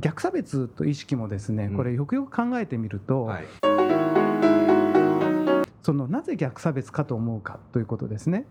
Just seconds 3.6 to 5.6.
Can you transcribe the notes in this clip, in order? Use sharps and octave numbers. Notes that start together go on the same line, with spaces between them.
G#2 C#5
F#4
D#3 E4
G#3 F#4
G#2 E4
G#2 F#4
D#3 F#4
F#3 D#4
F#3 C#4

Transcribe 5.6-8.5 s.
そのなぜ逆差別かと思うかということですね。